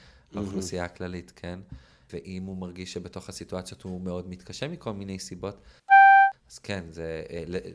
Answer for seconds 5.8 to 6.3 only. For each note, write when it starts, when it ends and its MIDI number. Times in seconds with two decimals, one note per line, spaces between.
5.91 6.25 79